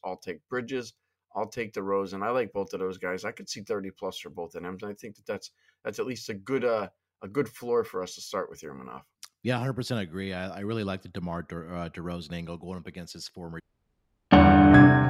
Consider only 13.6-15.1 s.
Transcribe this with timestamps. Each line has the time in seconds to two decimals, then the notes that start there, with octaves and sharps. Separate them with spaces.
14.32 E2 G2 D3 F#5
14.71 C3 G#6